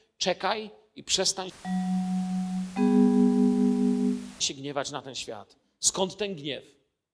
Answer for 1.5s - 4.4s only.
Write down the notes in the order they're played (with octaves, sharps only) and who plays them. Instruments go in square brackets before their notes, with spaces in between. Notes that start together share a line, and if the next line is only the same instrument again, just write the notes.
[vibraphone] F#3
G3 B3 G#4